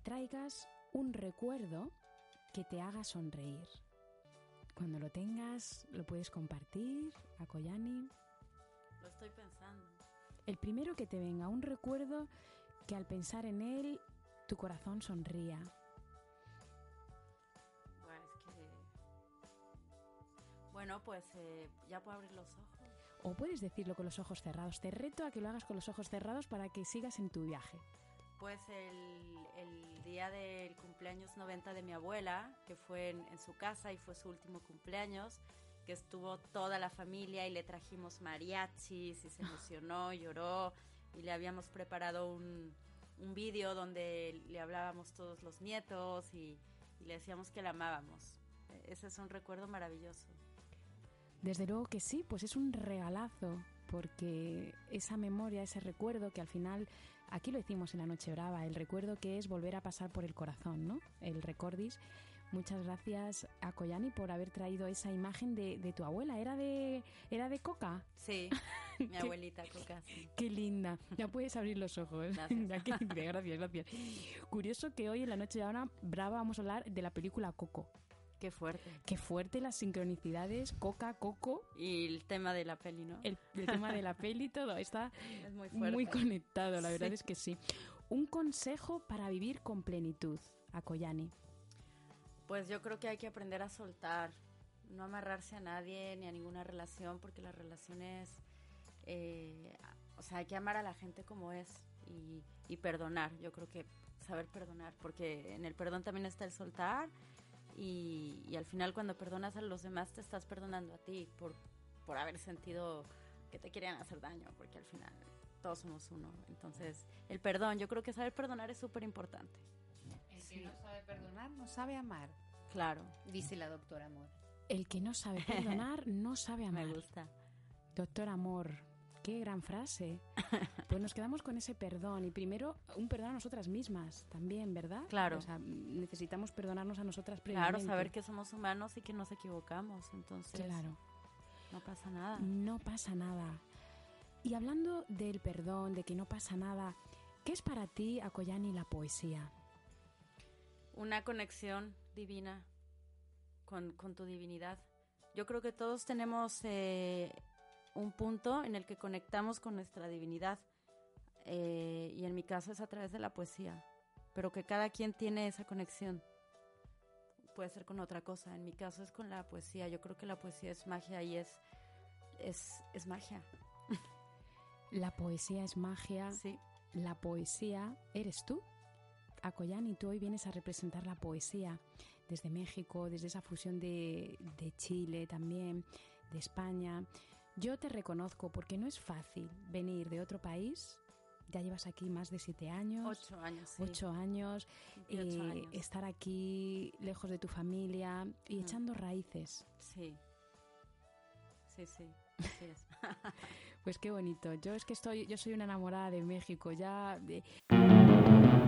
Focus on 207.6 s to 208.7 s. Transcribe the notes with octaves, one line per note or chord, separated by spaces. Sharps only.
A#2 F#3
A2
C3
G#2
A2 C3
B2